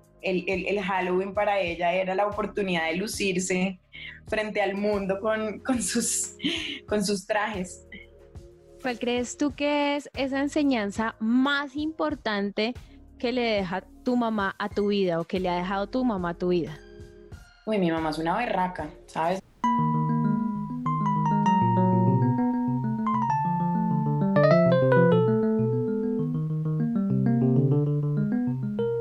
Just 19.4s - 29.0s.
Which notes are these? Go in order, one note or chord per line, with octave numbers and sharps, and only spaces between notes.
A#3 B5
D#3
D#3
A#3
G#3
G#3
D#3
B3
D#3 C6
G#3
B5
D#3
A#5
G#3
F#3 A#5
A#2
F#3
A#2
C3
B3
B3
B3
C3
A3
A3
C6
C3 B5
A#5
D3 A5
F3
F3
A3
D3
D3
G3
D3 D5
D#5
F3 E5
C3
C5
C3
F3 B4
B2 A4
A3
A3
B2
B3
G#3
B3
D#3
D#3
D#3
D#3
A#3
G3
C3
A#3
C3
D3
D3
D3
D3
G#3
B3
C3
G#3
B2 A#4